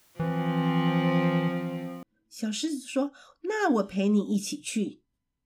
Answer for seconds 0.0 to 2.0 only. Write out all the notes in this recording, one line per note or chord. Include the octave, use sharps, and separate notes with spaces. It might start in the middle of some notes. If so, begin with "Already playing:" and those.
E3 F3 C4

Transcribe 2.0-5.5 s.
小狮子说：“那我陪你一起去。”